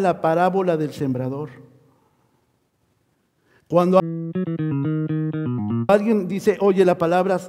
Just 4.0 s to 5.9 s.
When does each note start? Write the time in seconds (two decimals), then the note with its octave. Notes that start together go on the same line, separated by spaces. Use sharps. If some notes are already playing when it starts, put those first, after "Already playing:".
Already playing: E3
4.35 F#3
4.47 E3
4.59 D#3
4.71 C#3
4.85 D#3
5.09 D#3
5.33 D#3
5.46 B2
5.58 G#2
5.70 A#2